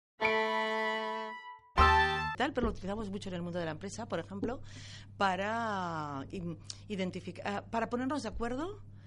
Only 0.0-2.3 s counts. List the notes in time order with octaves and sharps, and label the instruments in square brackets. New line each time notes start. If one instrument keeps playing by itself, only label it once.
[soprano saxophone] A3 [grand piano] A4 C#7 D7 [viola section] B5
[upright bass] D#2 [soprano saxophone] G4 [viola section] A5 [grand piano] C6 D#6 E6